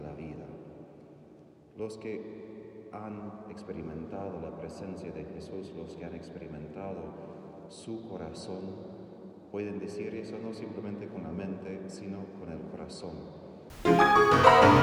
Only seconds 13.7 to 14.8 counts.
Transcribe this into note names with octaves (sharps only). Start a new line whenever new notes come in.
C#3 F3 G#3 F4
G#5 D#6 G#6
G#4 C#6
F#1 C#6
A#4 C5 E5 F#5 A#5 B5
F#1 C2 G#2 C3 D4 F6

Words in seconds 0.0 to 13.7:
la vida. Los que han experimentado la presencia de Jesús, los que han experimentado su corazón, pueden decir eso no simplemente con la mente, sino con el corazón.